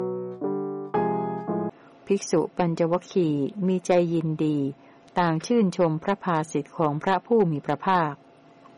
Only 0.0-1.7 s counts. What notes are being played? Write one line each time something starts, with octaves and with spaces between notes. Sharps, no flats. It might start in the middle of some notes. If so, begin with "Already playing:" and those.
Already playing: B2 F#3
D3 G3
C3 F3 G#3 G#4 G#5
A2 F3 G#3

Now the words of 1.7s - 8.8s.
ภิกษุปัญจวคีมีใจยินดีต่างชื่นชมพระภาสิทธิ์ของพระผู้มีพระภาค